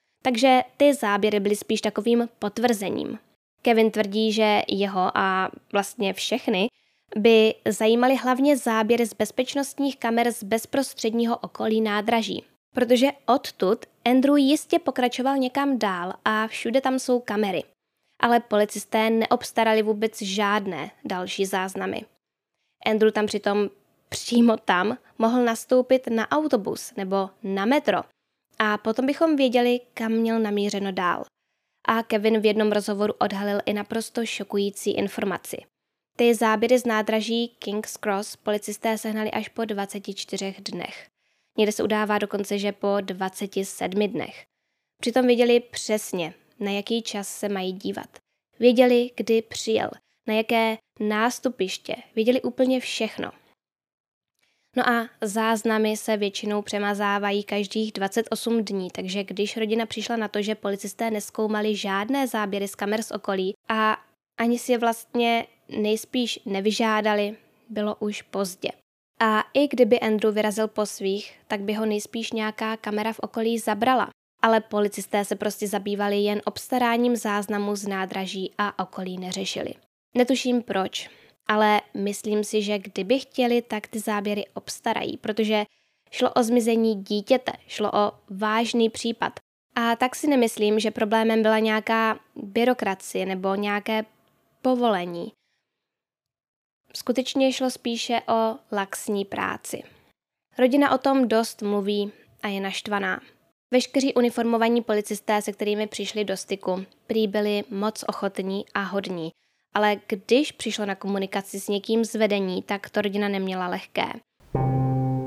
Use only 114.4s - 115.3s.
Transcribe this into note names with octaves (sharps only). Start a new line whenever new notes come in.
C3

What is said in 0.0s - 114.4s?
Takže ty záběry byly spíš takovým potvrzením. Kevin tvrdí, že jeho a vlastně všechny by zajímaly hlavně záběry z bezpečnostních kamer z bezprostředního okolí nádraží. Protože odtud Andrew jistě pokračoval někam dál a všude tam jsou kamery. Ale policisté neobstarali vůbec žádné další záznamy. Andrew tam přitom přímo tam mohl nastoupit na autobus nebo na metro a potom bychom věděli, kam měl namířeno dál. A Kevin v jednom rozhovoru odhalil i naprosto šokující informaci. Ty záběry z nádraží King's Cross policisté sehnali až po 24 dnech. Někde se udává dokonce, že po 27 dnech. Přitom věděli přesně, na jaký čas se mají dívat. Věděli, kdy přijel, na jaké nástupiště, věděli úplně všechno. No a záznamy se většinou přemazávají každých 28 dní, takže když rodina přišla na to, že policisté neskoumali žádné záběry z kamer z okolí a ani si je vlastně nejspíš nevyžádali, bylo už pozdě. A i kdyby Andrew vyrazil po svých, tak by ho nejspíš nějaká kamera v okolí zabrala. Ale policisté se prostě zabývali jen obstaráním záznamu z nádraží a okolí neřešili. Netuším proč, ale myslím si, že kdyby chtěli, tak ty záběry obstarají, protože šlo o zmizení dítěte, šlo o vážný případ. A tak si nemyslím, že problémem byla nějaká byrokracie nebo nějaké povolení. Skutečně šlo spíše o laxní práci. Rodina o tom dost mluví a je naštvaná. Veškeří uniformovaní policisté, se kterými přišli do styku, prý byli moc ochotní a hodní, ale když přišlo na komunikaci s někým z vedení, tak to rodina neměla lehké.